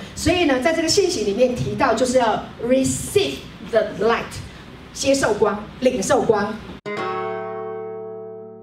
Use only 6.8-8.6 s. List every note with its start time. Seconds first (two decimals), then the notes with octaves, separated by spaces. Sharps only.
6.86 G#3
6.97 A2 F#3 A3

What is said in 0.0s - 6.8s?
所以呢，在这个信息里面提到，就是要 receive the light，接受光，领受光